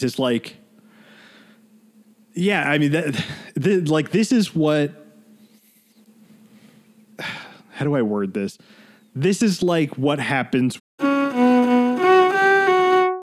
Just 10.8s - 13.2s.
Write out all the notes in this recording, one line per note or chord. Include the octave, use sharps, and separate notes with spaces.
C#4
B3
B3
F#4
G4
F#4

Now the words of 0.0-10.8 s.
is like, yeah, I mean, that, the, like, this is what, how do I word this? This is like what happens